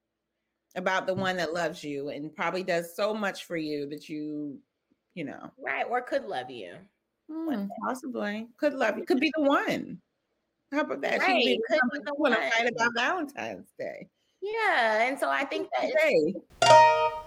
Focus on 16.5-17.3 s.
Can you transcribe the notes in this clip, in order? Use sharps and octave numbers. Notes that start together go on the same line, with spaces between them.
A#4 D#5 F5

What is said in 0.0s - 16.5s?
about the one that loves you and probably does so much for you that you, you know, Right. Or could love you. hmm, possibly could love you, could be the one. How about that? She Right, could be could be the one to fight about Valentine's Day. Yeah. And so I think that it's,